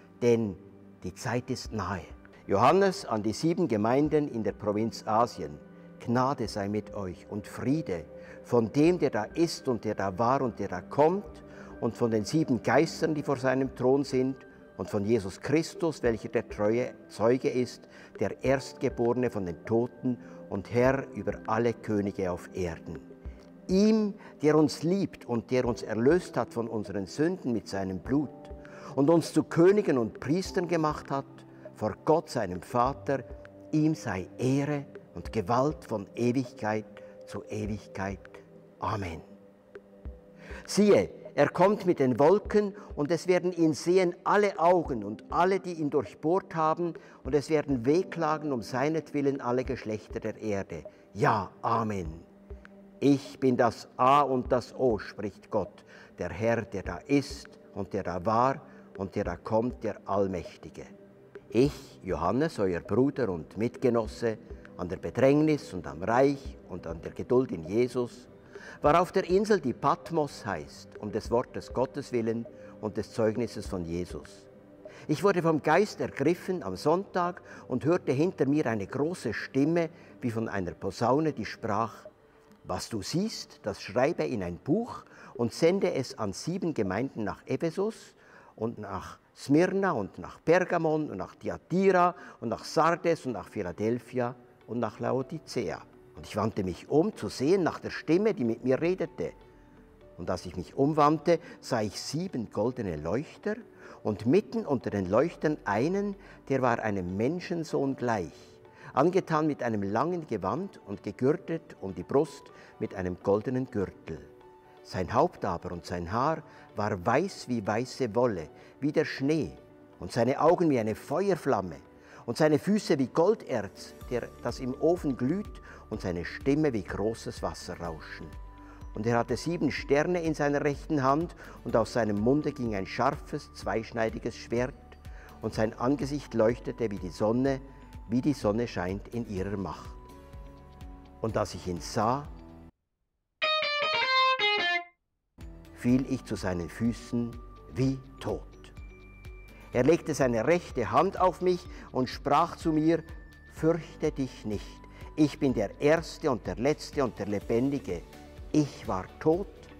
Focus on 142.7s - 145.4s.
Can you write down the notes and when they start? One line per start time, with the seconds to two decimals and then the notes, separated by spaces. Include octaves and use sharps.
143.44 D#5
143.64 D5
143.83 D#5
143.95 A#4
144.03 C5
144.40 G#4
144.60 F4